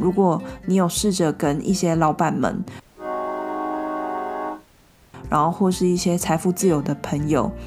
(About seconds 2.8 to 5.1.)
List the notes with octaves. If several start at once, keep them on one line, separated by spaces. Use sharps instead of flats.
C3 F#3 G#3 D#4 F#4 G#4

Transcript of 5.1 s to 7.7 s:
然后或是一些财富自由的朋友